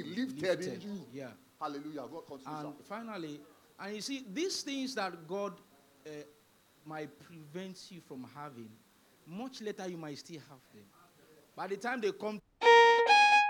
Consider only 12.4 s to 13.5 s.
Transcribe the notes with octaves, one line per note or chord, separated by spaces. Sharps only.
A#4
G#5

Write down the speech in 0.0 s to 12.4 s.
lifted, Lifted. in you. Yeah. Hallelujah. God continue. And sir. finally, and you see, these things that God uh, might prevent you from having, much later you might still have them. By the time they come